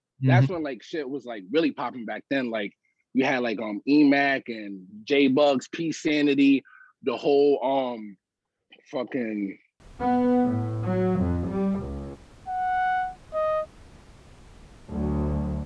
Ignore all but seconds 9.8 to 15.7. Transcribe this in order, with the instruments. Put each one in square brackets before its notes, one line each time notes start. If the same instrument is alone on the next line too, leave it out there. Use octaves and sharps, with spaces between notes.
[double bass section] B3
A2
F#3
F2
G3
C#2
[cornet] F#5
D#5
[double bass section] D2 F#3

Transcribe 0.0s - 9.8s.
That's Mm-hmm. when like shit was like really popping back then. Like you had like um Emac and J Bugs, P Sanity, the whole um fucking